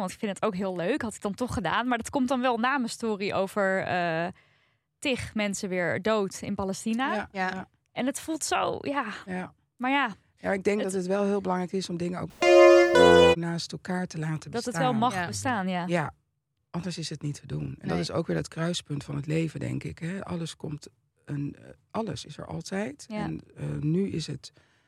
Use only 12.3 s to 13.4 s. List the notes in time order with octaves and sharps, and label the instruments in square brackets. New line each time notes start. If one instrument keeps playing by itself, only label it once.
[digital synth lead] F4 [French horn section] C#5 D#5
[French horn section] F2 [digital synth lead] B4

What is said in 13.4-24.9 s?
naast elkaar te laten dat bestaan. het wel mag Ja. bestaan, ja. Ja, anders is het niet te doen. En dat is ook weer dat kruispunt van het leven, denk ik. Hè? Alles komt, een, eh, alles is er altijd. Ja. En eh, nu is het